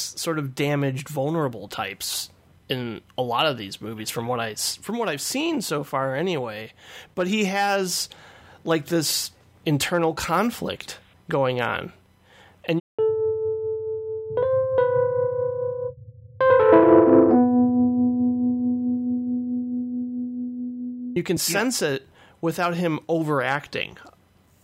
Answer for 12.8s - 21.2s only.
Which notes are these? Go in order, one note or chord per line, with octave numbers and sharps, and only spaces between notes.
A4
B4
C5
B4
C5
B4
A4
E4
F4
C4
B3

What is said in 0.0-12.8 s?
sort of damaged, vulnerable types in a lot of these movies, from what I from what I've seen so far, anyway. But he has like this internal conflict going on, and